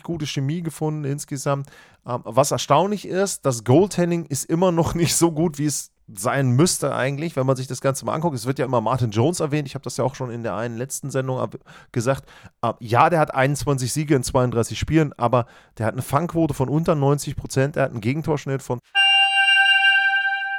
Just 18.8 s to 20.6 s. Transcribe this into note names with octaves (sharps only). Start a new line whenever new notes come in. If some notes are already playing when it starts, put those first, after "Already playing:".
G5 F7